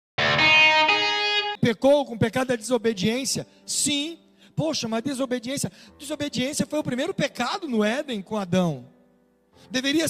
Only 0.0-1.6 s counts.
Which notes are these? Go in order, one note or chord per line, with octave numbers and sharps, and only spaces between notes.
D2
D#4
G#4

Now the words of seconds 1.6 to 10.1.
pecou com o pecado da desobediência. Sim. Poxa, mas desobediência, desobediência foi o primeiro pecado no Éden com Adão. Deveria